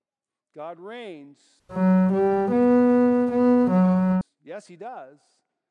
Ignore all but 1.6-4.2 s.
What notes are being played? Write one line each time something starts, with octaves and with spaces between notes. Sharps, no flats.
F#3
G3
B3
B3
F#3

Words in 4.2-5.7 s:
Yes, he does.